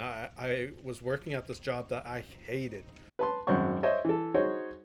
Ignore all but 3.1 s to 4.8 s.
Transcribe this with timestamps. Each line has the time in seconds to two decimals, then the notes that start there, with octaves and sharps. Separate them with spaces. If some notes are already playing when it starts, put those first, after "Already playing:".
3.19 B4 A5 C6
3.47 G#1 F#2 C5 F#5 C#6
3.83 C5 C#5 D#5 E5
4.05 E3 A4
4.34 D#4 F#4 G#4 C5 C#5